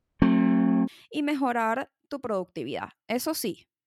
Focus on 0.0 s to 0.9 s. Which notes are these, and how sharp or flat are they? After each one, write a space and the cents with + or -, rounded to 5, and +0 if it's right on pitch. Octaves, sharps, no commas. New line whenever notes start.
F#3 -25 A3 +20 C4 +40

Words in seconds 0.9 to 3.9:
y mejorar tu productividad. Eso sí,